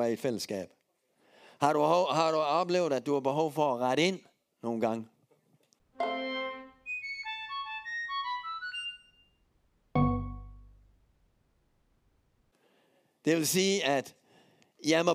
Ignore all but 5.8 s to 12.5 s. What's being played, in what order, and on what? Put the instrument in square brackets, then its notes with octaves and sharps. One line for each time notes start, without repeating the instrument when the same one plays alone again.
[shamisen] A3 F5 [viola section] C4 [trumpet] C6
[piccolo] D#7
C#7
A5
C#6
A5
A#6
C#6
B5
E6
F#6
F7
[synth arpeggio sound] G1 B3 C#6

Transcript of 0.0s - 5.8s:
i et fællesskab. Har du, har du oplevet, at du har behov for at rette ind nogle gange?